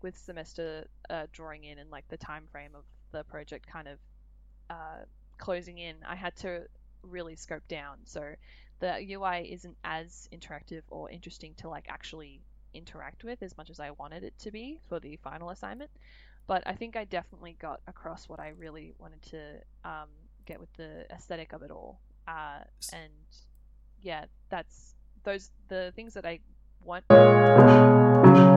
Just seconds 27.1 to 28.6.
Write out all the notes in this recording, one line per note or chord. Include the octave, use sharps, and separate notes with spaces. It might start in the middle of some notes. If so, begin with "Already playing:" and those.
Already playing: A#2 G#3 C#5
B2 G#3
C#3 F#3